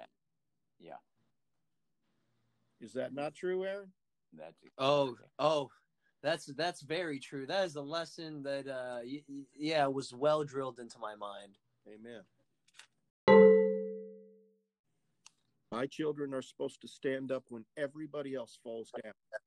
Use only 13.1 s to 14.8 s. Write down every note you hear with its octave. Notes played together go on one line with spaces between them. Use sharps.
G3 A4 C5 B6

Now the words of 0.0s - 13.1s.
that. Yeah, Is that not true, Aaron? that's Oh, oh, that's that's very true. That is a lesson that, uh, y- y- yeah, was well drilled into my mind. Amen.